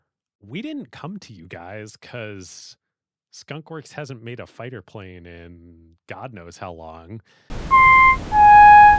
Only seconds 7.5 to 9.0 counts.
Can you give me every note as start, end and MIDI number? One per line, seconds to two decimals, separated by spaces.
7.72 8.12 84
8.34 8.96 80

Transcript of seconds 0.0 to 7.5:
We didn't come to you guys because Skunkworks hasn't made a fighter plane in God knows how long.